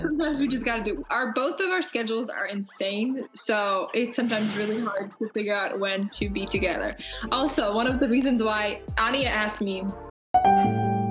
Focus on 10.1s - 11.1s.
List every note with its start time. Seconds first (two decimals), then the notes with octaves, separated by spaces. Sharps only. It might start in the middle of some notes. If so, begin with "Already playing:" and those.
10.34 F#5
10.45 G3 G5
10.64 A2
10.83 G3